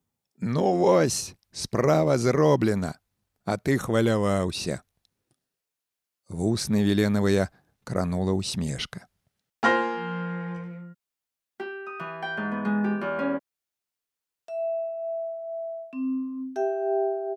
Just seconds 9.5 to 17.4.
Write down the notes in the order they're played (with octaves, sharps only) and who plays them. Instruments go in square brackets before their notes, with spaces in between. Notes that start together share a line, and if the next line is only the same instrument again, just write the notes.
[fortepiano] A#3 F4 C5 [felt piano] G#5 F6 A#6
[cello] F3
[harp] G4
D#6
E3
G5
G#2
B3
G#3
G4
E2
C#4
[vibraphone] E5
C4
G4 E5 G5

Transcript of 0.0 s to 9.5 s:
Ну вось, справа зроблена, а ты хваляваўся. Вусны веленавыя, кранула усмешка.